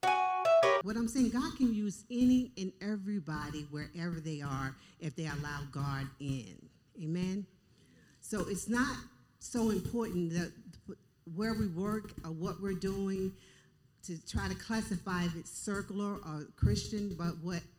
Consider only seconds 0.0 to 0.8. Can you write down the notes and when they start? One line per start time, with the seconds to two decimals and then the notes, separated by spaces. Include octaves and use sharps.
0.03 F#4 G#5
0.45 E5
0.63 G4 A#4 B4 C#5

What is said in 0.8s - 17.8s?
What I'm saying, God can use any and everybody wherever they are if they allow God in. Amen. So it's not so important that where we work or what we're doing to try to classify if it's circular or Christian, but what